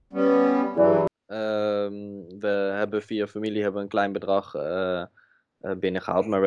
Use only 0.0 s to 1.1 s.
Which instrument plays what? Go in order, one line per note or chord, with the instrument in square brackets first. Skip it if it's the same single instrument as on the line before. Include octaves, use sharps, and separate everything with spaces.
[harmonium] G3 B3 C#4
[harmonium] G2 F#3 [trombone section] E3 [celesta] G#4 D5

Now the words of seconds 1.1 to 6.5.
Ehm we hebben via familie hebben we een klein bedrag eh, eh, binnengehaald, maar we